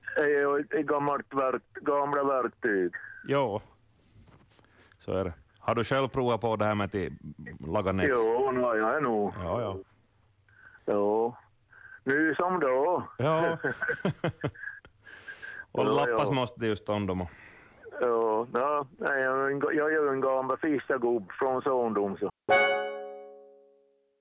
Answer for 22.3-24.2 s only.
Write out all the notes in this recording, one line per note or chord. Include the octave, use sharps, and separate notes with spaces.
G#4 C#5 F#5